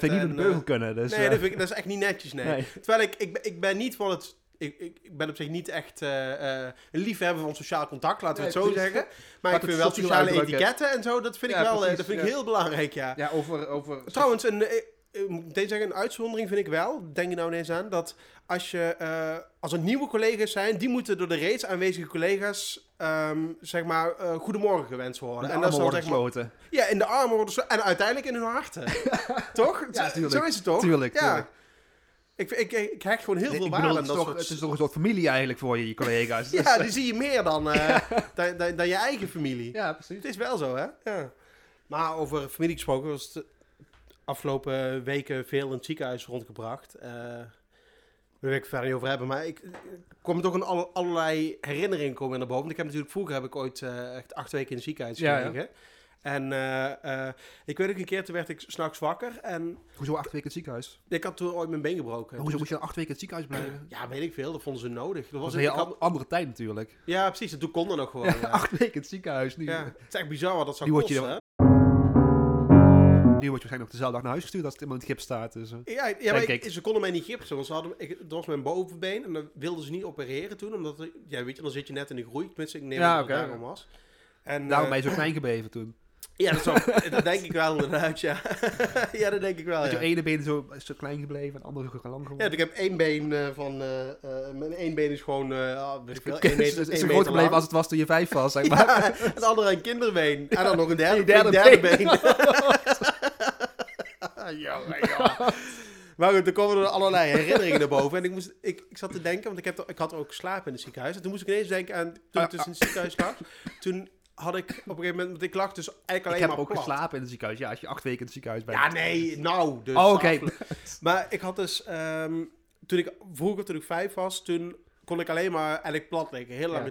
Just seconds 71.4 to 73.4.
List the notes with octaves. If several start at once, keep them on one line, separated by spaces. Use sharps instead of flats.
G#1 F#2 C#3
D#2 C#3 B3
F#1 F#2 C#3 F#3
B2